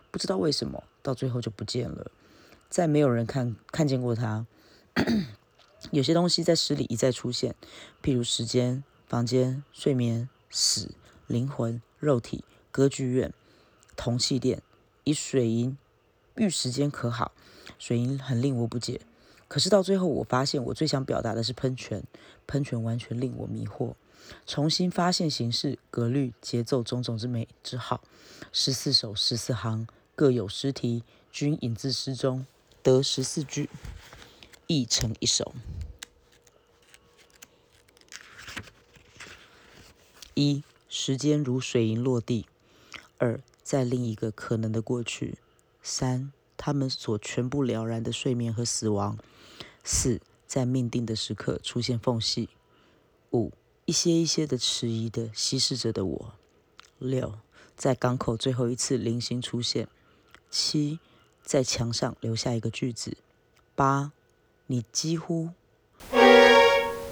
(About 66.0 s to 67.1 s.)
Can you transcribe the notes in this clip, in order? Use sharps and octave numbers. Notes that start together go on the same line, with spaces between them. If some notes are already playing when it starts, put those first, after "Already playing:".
B3 G4 A#4 C#5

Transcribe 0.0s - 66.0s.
不知道为什么，到最后就不见了，再没有人看看见过他。有些东西在诗里一再出现，譬如时间、房间、睡眠、死、灵魂、肉体、歌剧院、铜器店，以水银遇时间可好？水银很令我不解。可是到最后，我发现我最想表达的是喷泉，喷泉完全令我迷惑。重新发现形式、格律、节奏种种之美之好。十四首十四行，各有诗题，均引自诗中，得十四句，译成一首。一，时间如水银落地；二，在另一个可能的过去；三。他们所全部了然的睡眠和死亡。四，在命定的时刻出现缝隙。五，一些一些的迟疑的稀释着的我。六，在港口最后一次零星出现。七，在墙上留下一个句子。八，你几乎